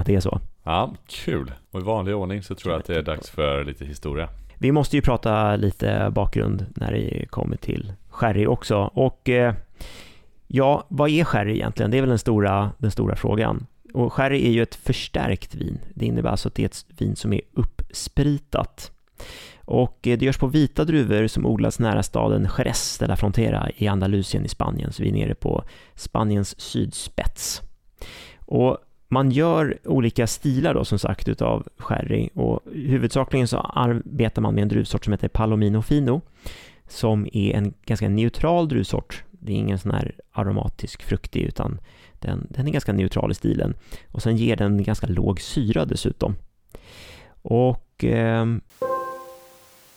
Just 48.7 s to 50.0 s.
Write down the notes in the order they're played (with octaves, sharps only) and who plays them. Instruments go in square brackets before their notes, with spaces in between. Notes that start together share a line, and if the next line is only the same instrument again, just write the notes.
[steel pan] C5